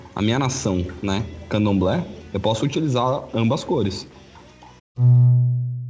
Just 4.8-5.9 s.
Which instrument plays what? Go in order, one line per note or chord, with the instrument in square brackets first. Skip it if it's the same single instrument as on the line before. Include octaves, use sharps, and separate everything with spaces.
[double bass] B2